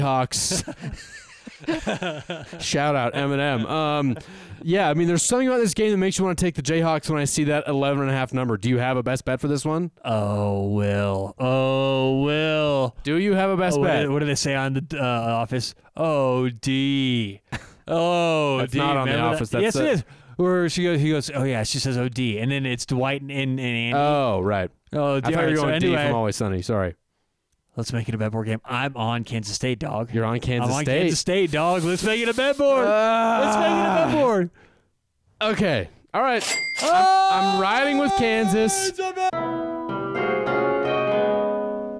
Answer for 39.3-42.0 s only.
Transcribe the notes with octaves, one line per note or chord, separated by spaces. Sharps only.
B3 E4
G3
F#4 G#4 C5 F5
C#4 F4 F#4 G#4
F#4 D#5 G5
G#3 B3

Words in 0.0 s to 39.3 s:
the Jayhawks. Shout out Eminem. Um, yeah, I mean, there's something about this game that makes you want to take the Jayhawks when I see that 11 and a half number. Do you have a best bet for this one? Oh, Will. Oh, Will. Do you have a best Oh, what, bet? do, what do they say on the uh, Office? Oh, D. Oh, D. not on The that? Office, that's yes, it. it is. Where she goes, he goes, oh yeah, she says, "Oh D," and then it's Dwight and, and, and Andy. oh, right. oh, I D. thought you were So going D anyway, from Always Sunny. Sorry. Let's make it a bet board game. I'm on Kansas State, dog. You're on Kansas I'm on State. Kansas State, dog. Let's make it a bet board. let's make it a bet Ah. board. Okay. All right. I'm, I'm riding with Kansas